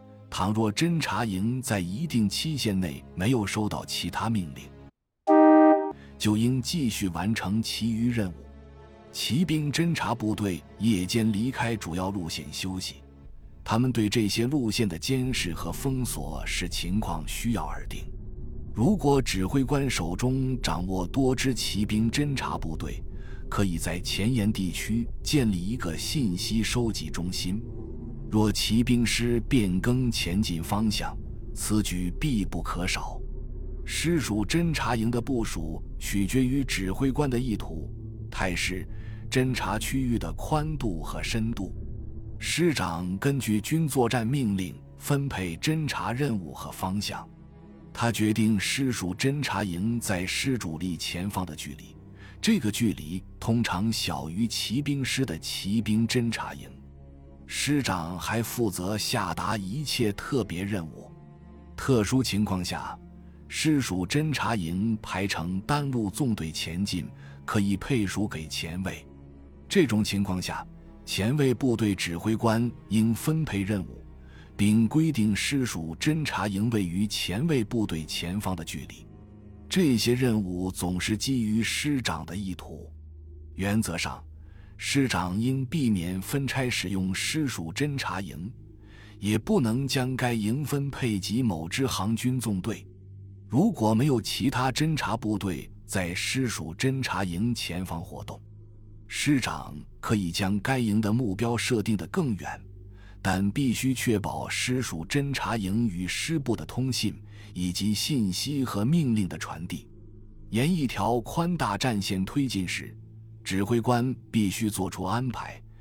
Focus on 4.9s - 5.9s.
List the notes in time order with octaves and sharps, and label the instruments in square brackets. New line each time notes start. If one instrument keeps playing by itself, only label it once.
[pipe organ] D#4 G4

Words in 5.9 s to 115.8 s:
就应继续完成其余任务。骑兵侦察部队夜间离开主要路线休息，他们对这些路线的监视和封锁视情况需要而定。如果指挥官手中掌握多支骑兵侦察部队，可以在前沿地区建立一个信息收集中心。若骑兵师变更前进方向，此举必不可少。师属侦察营的部署取决于指挥官的意图、态势、侦察区域的宽度和深度。师长根据军作战命令分配侦察任务和方向，他决定师属侦察营在师主力前方的距离，这个距离通常小于骑兵师的骑兵侦察营。师长还负责下达一切特别任务。特殊情况下，师属侦察营排成单路纵队前进，可以配属给前卫。这种情况下，前卫部队指挥官应分配任务，并规定师属侦察营位于前卫部队前方的距离。这些任务总是基于师长的意图。原则上。师长应避免分拆使用师属侦察营，也不能将该营分配给某支行军纵队。如果没有其他侦察部队在师属侦察营前方活动，师长可以将该营的目标设定得更远，但必须确保师属侦察营与师部的通信以及信息和命令的传递。沿一条宽大战线推进时。指挥官必须做出安排，